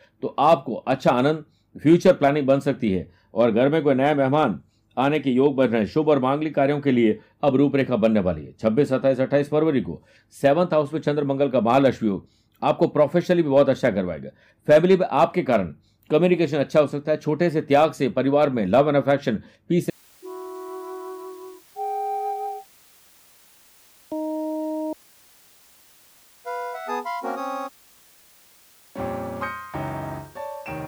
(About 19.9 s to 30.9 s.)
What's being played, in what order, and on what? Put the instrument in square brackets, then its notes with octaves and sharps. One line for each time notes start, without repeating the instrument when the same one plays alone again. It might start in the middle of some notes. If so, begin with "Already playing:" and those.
[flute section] E4 F#4
G#4 F#5 G5
[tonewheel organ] D#4
[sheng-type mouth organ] B4 F5
E5 F#5
B3 G#4 A5 D#6
F5 B5 C6
A#3 C4 C#4 F#4 A#4
C4 C#4 C#5 D#6
[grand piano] F2 A#2 G3 C#4
C6 D#6 F6 G6 A#6 C#7
C#2 F#2 E3 D#4 C#5 G5
C#5 D5 A5
F1 D#3 C#5 D7 E7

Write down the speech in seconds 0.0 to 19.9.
तो आपको अच्छा आनंद, फ्यूचर प्लानिंग बन सकती है और घर में कोई नया मेहमान आने के योग बन रहे हैं। शुभ और मांगलिक कार्यों के लिए अब रूपरेखा बनने वाली है। छब्बीस, सत्ताईस, अट्ठाईस फरवरी को सेवंथ हाउस में चंद्र मंगल का महालक्ष्मी योग आपको प्रोफेशनली भी बहुत अच्छा करवाएगा। फैमिली में आपके कारण कम्युनिकेशन अच्छा हो सकता है। छोटे से त्याग से परिवार में love and affection peace